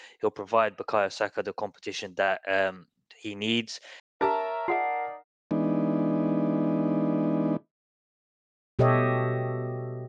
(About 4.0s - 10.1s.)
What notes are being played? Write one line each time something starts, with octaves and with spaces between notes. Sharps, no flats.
D4 G4 A#4 C#5 E5 A5 A#5
D#4 F4 G#4 D5 E5 F#5 C7
E3 G#3 B3 D4 D#4
B2 G4 A4 C#5 D#5 E5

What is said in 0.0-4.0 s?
He'll provide Bukayo Saka the competition that um, he needs.